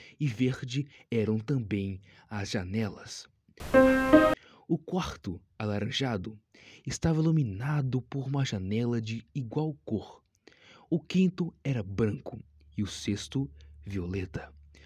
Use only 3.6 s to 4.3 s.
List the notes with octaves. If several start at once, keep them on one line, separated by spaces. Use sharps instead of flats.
C4
D#4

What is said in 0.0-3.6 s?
e verde eram também as janelas.